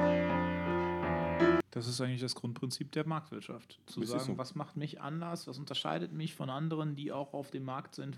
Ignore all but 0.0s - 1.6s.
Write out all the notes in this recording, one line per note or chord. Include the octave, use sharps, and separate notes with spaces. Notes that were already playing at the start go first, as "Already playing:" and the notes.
Already playing: F2 D4
F2
F3
E2
F3 E4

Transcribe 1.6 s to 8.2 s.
Das ist eigentlich das Grundprinzip der Marktwirtschaft. Zu sagen, so. was macht mich anders, was unterscheidet mich von anderen, die auch auf dem Markt sind,